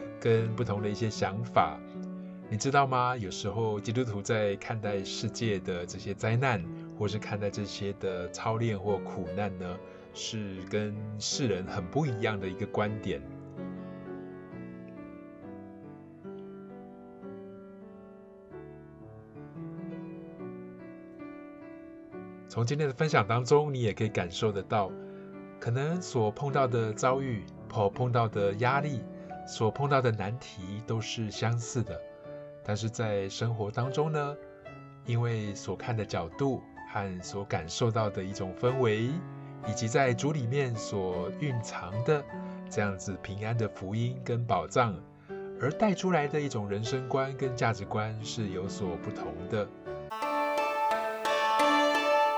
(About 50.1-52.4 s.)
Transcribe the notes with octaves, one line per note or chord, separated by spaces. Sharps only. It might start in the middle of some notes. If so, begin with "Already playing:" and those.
Already playing: A3
D4 D5
A4
A3
A3 D5
D4 D5
A4